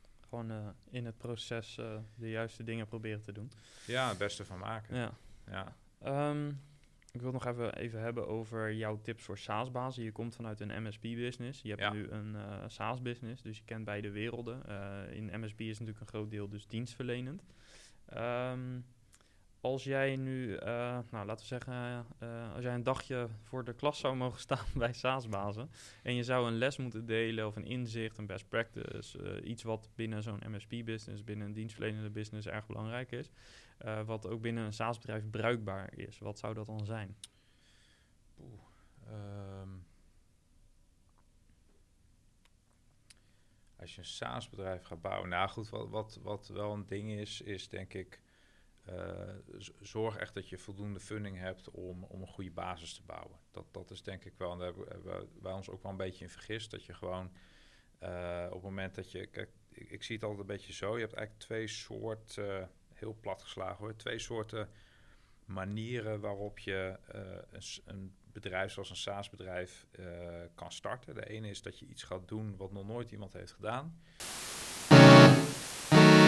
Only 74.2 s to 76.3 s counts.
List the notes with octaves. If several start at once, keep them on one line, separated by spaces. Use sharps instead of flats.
C3 D#3 F#3 A3 C#4
D#3 F#3 A3